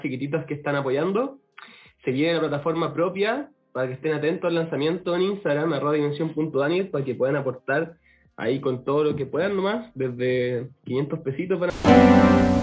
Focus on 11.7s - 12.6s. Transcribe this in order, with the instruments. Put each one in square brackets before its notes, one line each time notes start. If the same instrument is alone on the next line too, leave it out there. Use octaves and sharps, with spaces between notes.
[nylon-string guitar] F#2 B3 [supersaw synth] G3 C4 D4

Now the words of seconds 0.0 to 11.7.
chiquititos que están apoyando. Se viene la plataforma propia para que estén atentos al lanzamiento en Instagram, arroba dimensión.daniel, para que puedan aportar ahí con todo lo que puedan nomás, desde 500 pesitos van